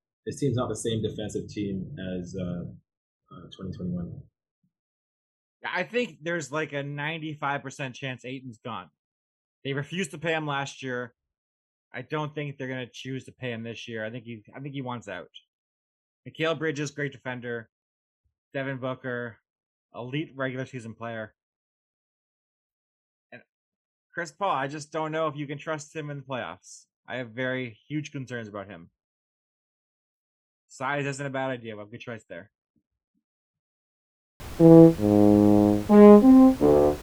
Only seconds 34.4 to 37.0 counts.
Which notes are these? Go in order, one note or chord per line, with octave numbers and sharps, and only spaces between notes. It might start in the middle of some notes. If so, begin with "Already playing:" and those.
E3
G#2
G#3
C4
D2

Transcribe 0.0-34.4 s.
This team's not the same defensive team as uh, uh, 2021. I think there's like a 95% chance Ayton's gone. They refused to pay him last year. I don't think they're going to choose to pay him this year. I think he I think he wants out. Mikal Bridges, great defender. Devin Booker, elite regular season player. Chris Paul, I just don't know if you can trust him in the playoffs. I have very huge concerns about him. Size isn't a bad idea, but good choice there.